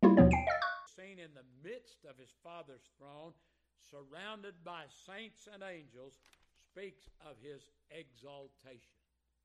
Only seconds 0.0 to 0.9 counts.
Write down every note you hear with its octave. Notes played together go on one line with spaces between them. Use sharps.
G3 A#3 E4 F4
D#2 B2 F3 B3 C#5
G5 C7 D7
D#5 F5 E6 A6
C#6 F#6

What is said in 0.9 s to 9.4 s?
seen in the midst of his Father's throne, surrounded by saints and angels, speaks of his exaltation.